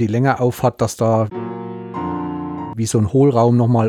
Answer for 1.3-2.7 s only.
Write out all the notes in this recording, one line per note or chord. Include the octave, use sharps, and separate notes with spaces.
A#2 F#3
F2 D3 F3 A#5 C6
A2 A#5